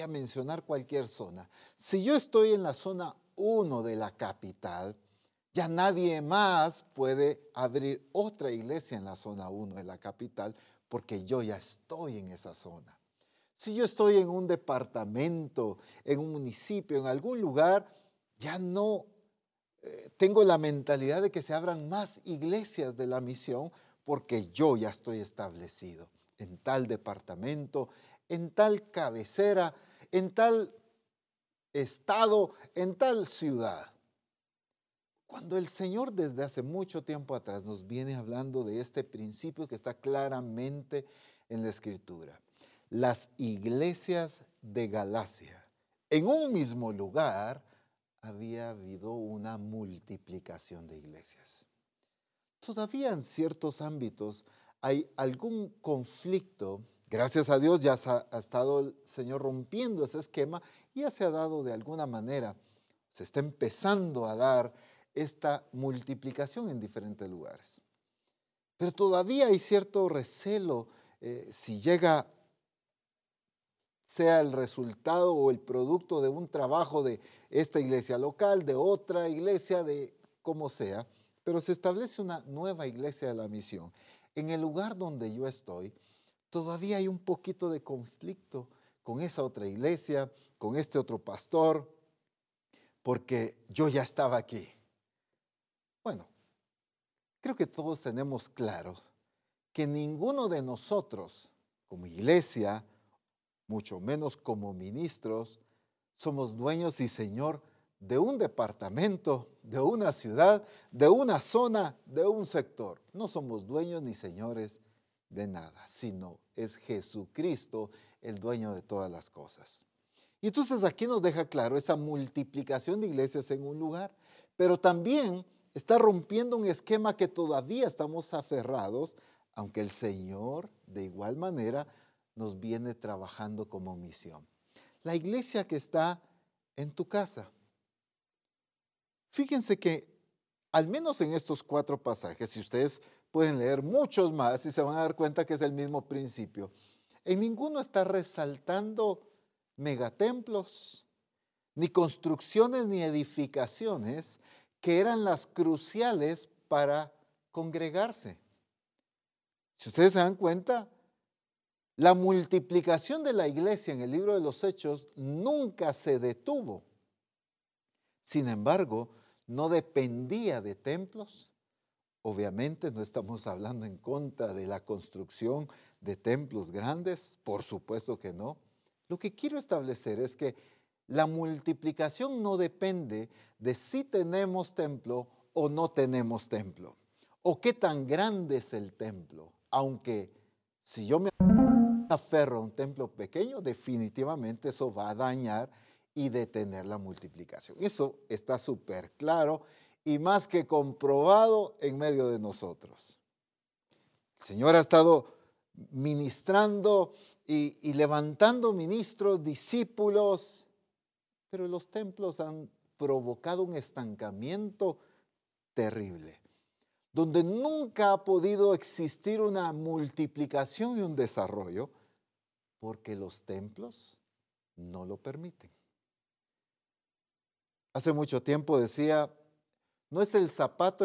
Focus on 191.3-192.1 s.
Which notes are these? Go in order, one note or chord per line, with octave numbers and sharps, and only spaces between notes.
F#3
A3
C4
A#3